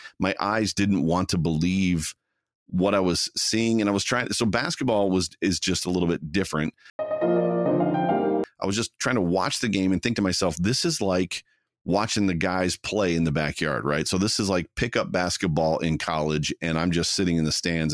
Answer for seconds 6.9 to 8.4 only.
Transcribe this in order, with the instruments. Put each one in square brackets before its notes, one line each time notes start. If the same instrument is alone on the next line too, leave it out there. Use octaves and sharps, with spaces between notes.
[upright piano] D#5
D#5
F3 A#3 F4 D#5
D5
D5
D3 F3 C4 D#4 D#5
F5
G5
G3 A#3 D#4 F5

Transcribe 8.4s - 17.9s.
I was just trying to watch the game and think to myself, this is like watching the guys play in the backyard, right? So this is like pickup basketball in college, and I'm just sitting in the stands